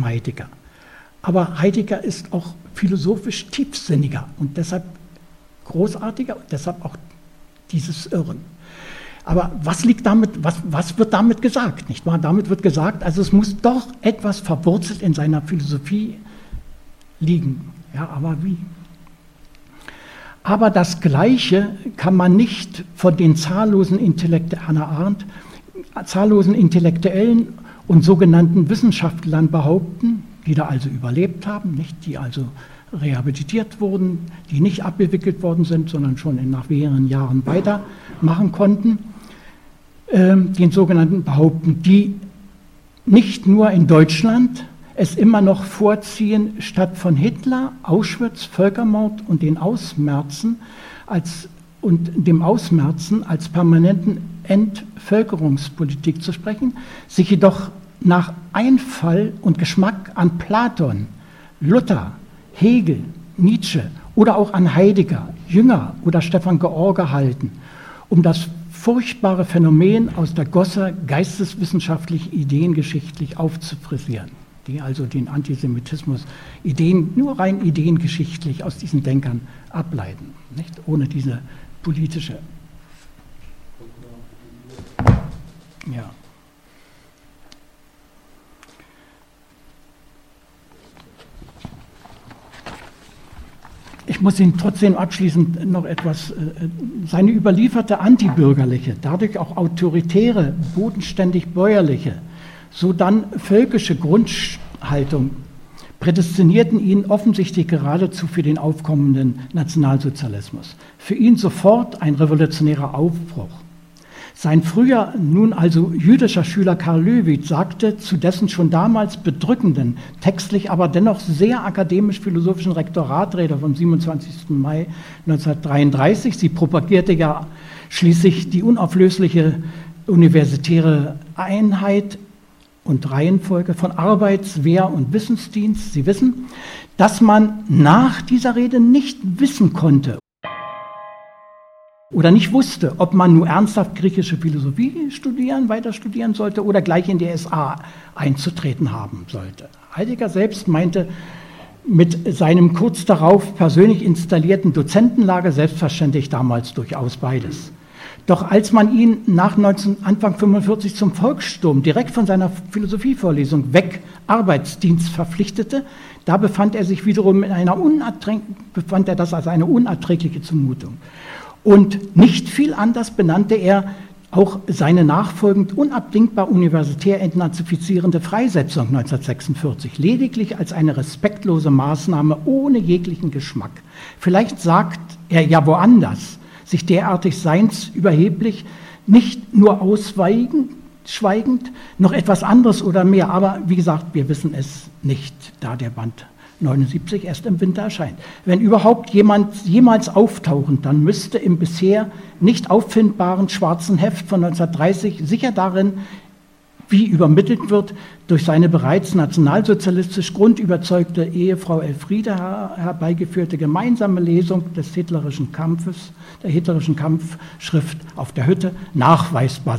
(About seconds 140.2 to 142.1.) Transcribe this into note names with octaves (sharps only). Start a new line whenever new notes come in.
D#5 E5 G#5 C6 D6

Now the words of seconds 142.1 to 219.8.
oder nicht wusste, ob man nur ernsthaft griechische Philosophie studieren, weiter studieren sollte oder gleich in die SA einzutreten haben sollte. Heidegger selbst meinte mit seinem kurz darauf persönlich installierten Dozentenlager selbstverständlich damals durchaus beides. Doch als man ihn nach 19, Anfang 45 zum Volkssturm direkt von seiner Philosophievorlesung weg Arbeitsdienst verpflichtete, da befand er sich wiederum in einer befand er das als eine unerträgliche Zumutung. Und nicht viel anders benannte er auch seine nachfolgend unabdingbar universitär entnazifizierende Freisetzung 1946 lediglich als eine respektlose Maßnahme ohne jeglichen Geschmack. Vielleicht sagt er ja woanders, sich derartig seins überheblich, nicht nur ausweigen, schweigend, noch etwas anderes oder mehr. Aber wie gesagt, wir wissen es nicht, da der Band 79 erst im Winter erscheint. Wenn überhaupt jemand jemals auftauchen, dann müsste im bisher nicht auffindbaren schwarzen Heft von 1930 sicher darin wie übermittelt wird durch seine bereits nationalsozialistisch grundüberzeugte Ehefrau Elfriede herbeigeführte gemeinsame Lesung des hitlerischen Kampfes, der hitlerischen Kampfschrift auf der Hütte nachweisbar